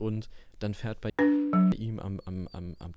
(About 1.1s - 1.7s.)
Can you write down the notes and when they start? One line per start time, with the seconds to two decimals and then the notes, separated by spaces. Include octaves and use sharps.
1.19 D4 B4
1.53 F#3